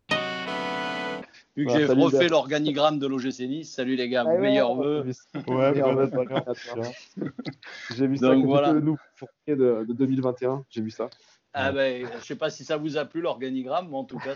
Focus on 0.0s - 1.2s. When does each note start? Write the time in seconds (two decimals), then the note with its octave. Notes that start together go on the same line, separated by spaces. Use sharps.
0.11 C3 F#3 F#4 D#5
0.46 D3 A3 B3 B4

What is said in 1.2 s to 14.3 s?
Vu que ouais, j'ai refait l'organigramme de l'OGC Nice, salut les gars, ah, meilleurs vœux. Ouais, j'ai vu ça donc, voilà. le nouveau de, de 2021, j'ai vu ça. Ah ben, je sais pas si ça vous a plu l'organigramme, mais en tout cas,